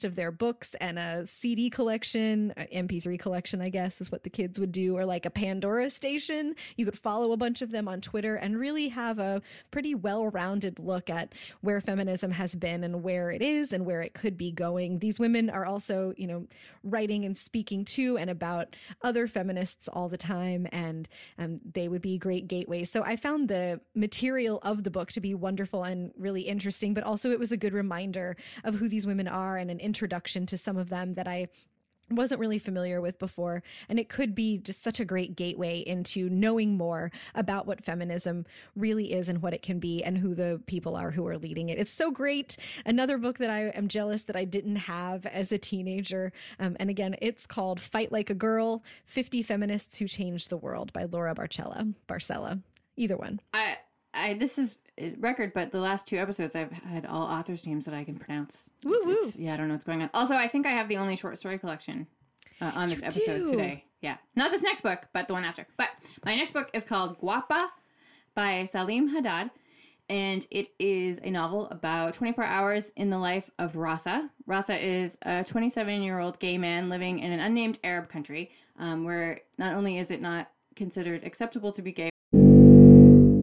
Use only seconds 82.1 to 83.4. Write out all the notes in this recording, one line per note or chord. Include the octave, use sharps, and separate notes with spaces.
G1